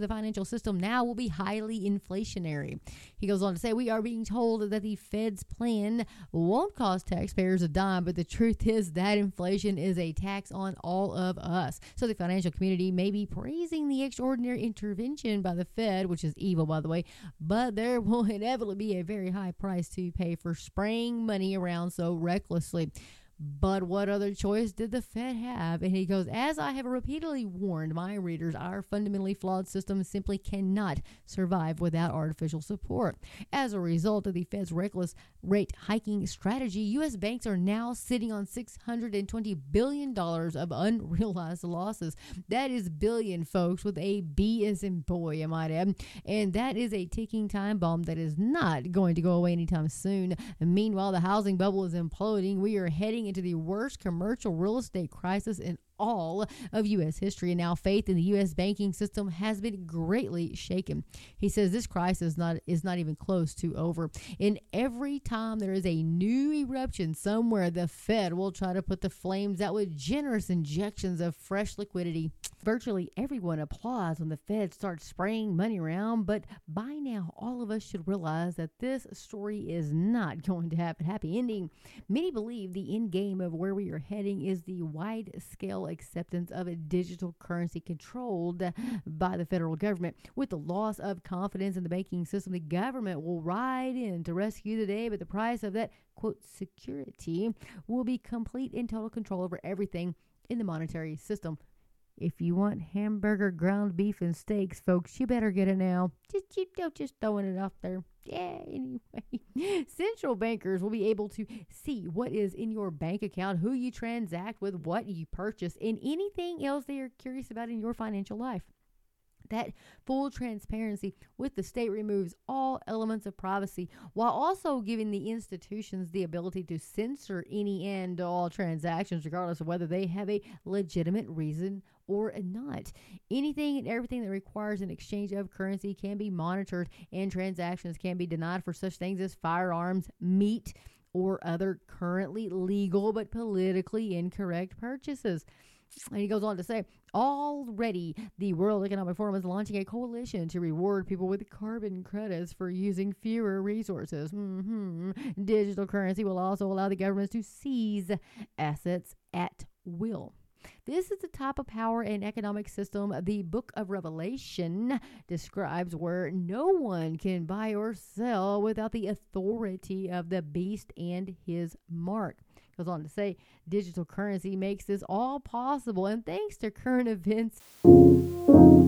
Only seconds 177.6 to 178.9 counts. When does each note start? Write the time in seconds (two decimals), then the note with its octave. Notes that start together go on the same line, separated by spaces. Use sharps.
177.84 F2 C#3 F3 F4
178.48 C#4
178.53 F2 C#3 F3 D#4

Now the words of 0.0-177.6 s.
the financial system now will be highly inflationary. He goes on to say, We are being told that the Fed's plan won't cost taxpayers a dime, but the truth is that inflation is a tax on all of us. So the financial community may be praising the extraordinary intervention by the Fed, which is evil, by the way, but there will inevitably be a very high price to pay for spraying money around so recklessly. But what other choice did the Fed have? And he goes, As I have repeatedly warned my readers, our fundamentally flawed system simply cannot survive without artificial support. As a result of the Fed's reckless rate hiking strategy, U.S. banks are now sitting on $620 billion of unrealized losses. That is billion, folks, with a B as in boy, I might add. And that is a ticking time bomb that is not going to go away anytime soon. meanwhile, the housing bubble is imploding. We are heading into the worst commercial real estate crisis in all of U.S. history, and now faith in the U.S. banking system has been greatly shaken. He says this crisis not, is not even close to over. And every time there is a new eruption somewhere, the Fed will try to put the flames out with generous injections of fresh liquidity. Virtually everyone applauds when the Fed starts spraying money around, but by now all of us should realize that this story is not going to have a happy ending. Many believe the end game of where we are heading is the wide scale acceptance of a digital currency controlled by the federal government. With the loss of confidence in the banking system, the government will ride in to rescue the day, but the price of that, quote, security will be complete and total control over everything in the monetary system. If you want hamburger, ground beef, and steaks, folks, you better get it now. Just you know, just throwing it out there. Yeah, anyway. Central bankers will be able to see what is in your bank account, who you transact with, what you purchase, and anything else they are curious about in your financial life. That full transparency with the state removes all elements of privacy while also giving the institutions the ability to censor any and all transactions, regardless of whether they have a legitimate reason or not. Anything and everything that requires an exchange of currency can be monitored, and transactions can be denied for such things as firearms, meat, or other currently legal but politically incorrect purchases. And he goes on to say, already the World Economic Forum is launching a coalition to reward people with carbon credits for using fewer resources. Mm-hmm. Digital currency will also allow the governments to seize assets at will. This is the type of power and economic system the book of Revelation describes where no one can buy or sell without the authority of the beast and his mark. Goes on to say digital currency makes this all possible, and thanks to current events,